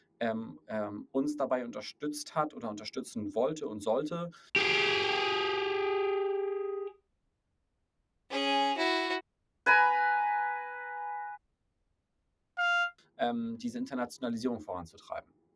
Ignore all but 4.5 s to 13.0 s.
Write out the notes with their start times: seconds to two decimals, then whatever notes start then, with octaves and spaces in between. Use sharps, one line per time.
4.56 G4 G#4
8.30 C#4 G#4
8.77 E4 F#4
9.66 B4 G#5 A#5 B5
12.58 F5